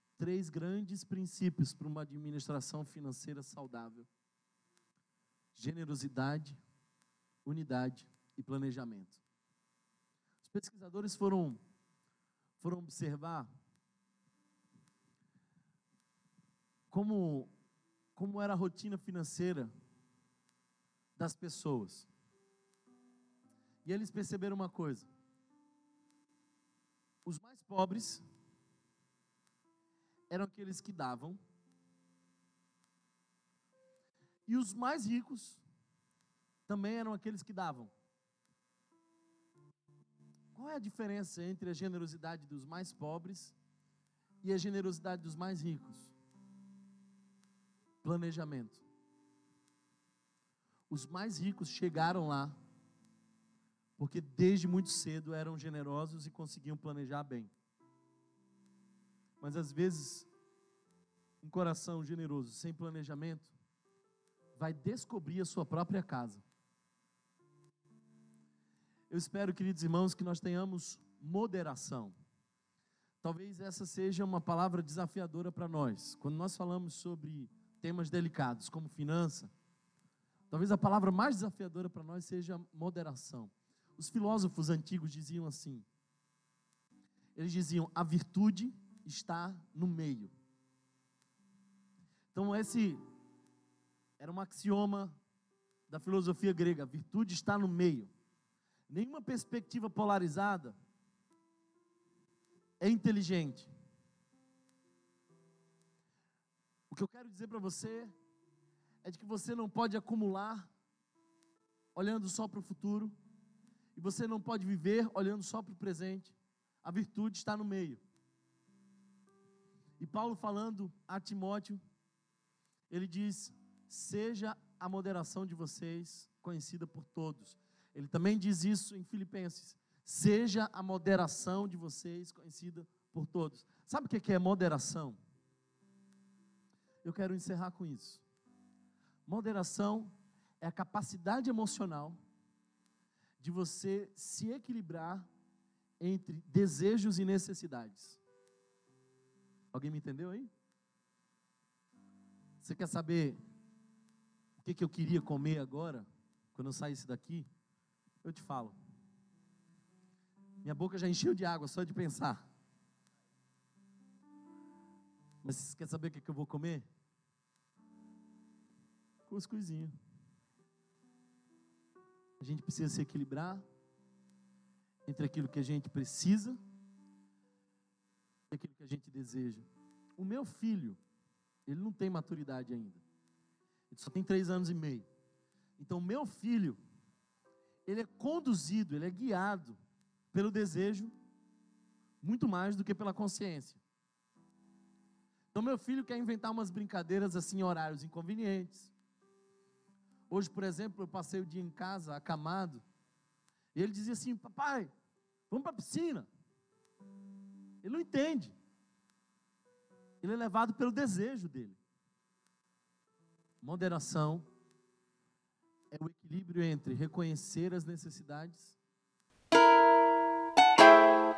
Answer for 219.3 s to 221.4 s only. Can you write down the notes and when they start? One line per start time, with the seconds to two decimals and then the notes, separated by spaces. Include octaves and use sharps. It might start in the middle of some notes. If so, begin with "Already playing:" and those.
219.52 E4 A#4
220.57 F#5 A5
220.78 A3 E4 G#4 C5 E5 G5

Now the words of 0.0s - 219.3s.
três grandes princípios para uma administração financeira saudável: generosidade, unidade e planejamento. Os pesquisadores foram, foram observar como, como era a rotina financeira das pessoas. E eles perceberam uma coisa: os mais pobres eram aqueles que davam, e os mais ricos também eram aqueles que davam. Qual é a diferença entre a generosidade dos mais pobres e a generosidade dos mais ricos? Planejamento. Os mais ricos chegaram lá porque desde muito cedo eram generosos e conseguiam planejar bem. Mas às vezes, um coração generoso sem planejamento vai descobrir a sua própria casa. Eu espero, queridos irmãos, que nós tenhamos moderação. Talvez essa seja uma palavra desafiadora para nós. Quando nós falamos sobre temas delicados, como finança, talvez a palavra mais desafiadora para nós seja moderação. Os filósofos antigos diziam assim: eles diziam, a virtude está no meio. Então, esse era um axioma da filosofia grega: virtude está no meio. Nenhuma perspectiva polarizada é inteligente. O que eu quero dizer para você é de que você não pode acumular olhando só para o futuro e você não pode viver olhando só para o presente. A virtude está no meio. E Paulo falando a Timóteo, ele diz: seja a moderação de vocês conhecida por todos. Ele também diz isso em Filipenses: seja a moderação de vocês conhecida por todos. Sabe o que é moderação? Eu quero encerrar com isso. Moderação é a capacidade emocional de você se equilibrar entre desejos e necessidades. Alguém me entendeu aí? Você quer saber o que, que eu queria comer agora, quando eu saísse daqui? Eu te falo. Minha boca já encheu de água só de pensar. Mas quer saber o que, que eu vou comer? Cuscuzinho. A gente precisa se equilibrar entre aquilo que a gente precisa aquilo que a gente deseja. O meu filho, ele não tem maturidade ainda. Ele só tem três anos e meio. Então, meu filho, ele é conduzido, ele é guiado pelo desejo muito mais do que pela consciência. Então, meu filho quer inventar umas brincadeiras assim horários inconvenientes. Hoje, por exemplo, eu passei o dia em casa, acamado, e ele dizia assim: Papai, vamos para a piscina. Ele não entende. Ele é levado pelo desejo dele. Moderação é o equilíbrio entre reconhecer as necessidades